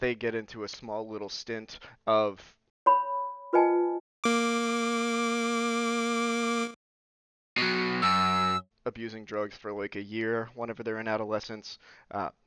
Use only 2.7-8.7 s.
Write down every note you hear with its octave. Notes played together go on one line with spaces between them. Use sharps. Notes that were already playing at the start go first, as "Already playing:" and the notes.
C#5 B5
F4 B4 C5 D#5 G#5 A5
A#3 D6
B2 F#3
F#2 E6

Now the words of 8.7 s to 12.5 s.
abusing drugs for like a year whenever they're in adolescence. Uh,